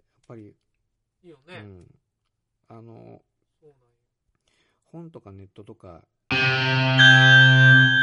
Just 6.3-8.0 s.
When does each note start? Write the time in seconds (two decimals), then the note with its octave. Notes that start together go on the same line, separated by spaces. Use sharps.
6.32 C3
6.98 G6 G#6 G7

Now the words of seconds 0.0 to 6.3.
やっぱり、いいよね。うん。あの、そうなんよ。本とかネットとか、